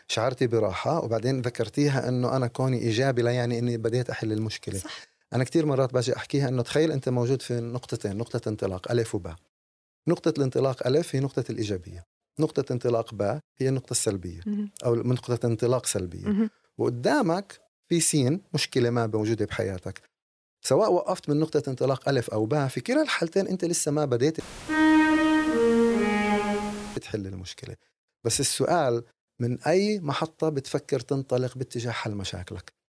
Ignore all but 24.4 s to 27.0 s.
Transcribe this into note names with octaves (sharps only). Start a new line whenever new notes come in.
D#4
D#4
A#3
G#3